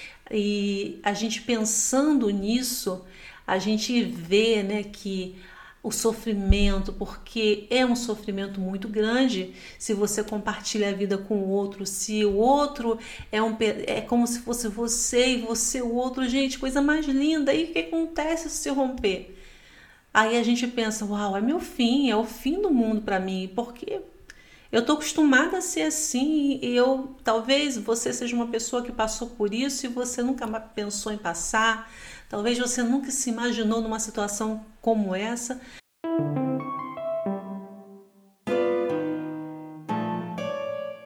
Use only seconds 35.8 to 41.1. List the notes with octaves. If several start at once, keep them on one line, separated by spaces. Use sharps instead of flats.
E4
D3
C4
C#6
C6
E5
G3
B3 F4 B4 D5
D#3
A#2 F3 A3
C#5 D5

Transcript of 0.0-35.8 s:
E a gente pensando nisso, a gente vê né, que o sofrimento, porque é um sofrimento muito grande se você compartilha a vida com o outro, se o outro é um é como se fosse você e você o outro, gente, coisa mais linda. E o que acontece se romper? Aí a gente pensa, uau, é meu fim, é o fim do mundo para mim, porque eu tô acostumada a ser assim e eu talvez você seja uma pessoa que passou por isso e você nunca pensou em passar. Talvez você nunca se imaginou numa situação como essa,